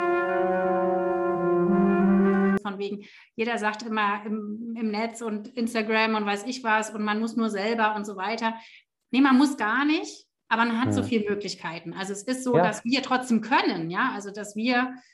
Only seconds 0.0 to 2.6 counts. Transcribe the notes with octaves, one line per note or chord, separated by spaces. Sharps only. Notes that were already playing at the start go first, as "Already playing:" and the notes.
Already playing: F#3 F4
F#4
F#4
F4
F3
G3 F4
G3 F#4
G4
F#4
G4
F#4
G4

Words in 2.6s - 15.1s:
von wegen, jeder sagt immer im, im Netz und Instagram und weiß ich was und man muss nur selber und so weiter. Nee, man muss gar nicht aber man hat mhm. so viele Möglichkeiten. Also es ist so, ja. dass wir trotzdem können, ja, also dass wir,